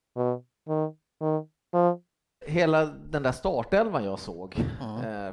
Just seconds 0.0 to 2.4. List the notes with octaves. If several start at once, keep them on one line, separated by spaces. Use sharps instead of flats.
B2
D#3
D#3
F3